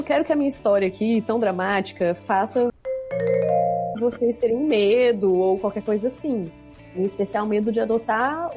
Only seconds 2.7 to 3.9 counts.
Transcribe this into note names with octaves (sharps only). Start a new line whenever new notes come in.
C5
A#2 F3 C#5
A#4
C5
C#5
D#5
F5